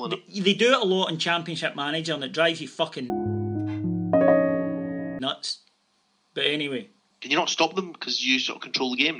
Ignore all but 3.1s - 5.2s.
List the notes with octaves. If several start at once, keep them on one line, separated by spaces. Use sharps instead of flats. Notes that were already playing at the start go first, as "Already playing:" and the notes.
Already playing: G#3 F4 F#5
G#2
D#4
F3
C#4 D#5
C#5
D#5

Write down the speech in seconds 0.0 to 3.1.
And They, they do it a lot in Championship Manager, and it drives you fucking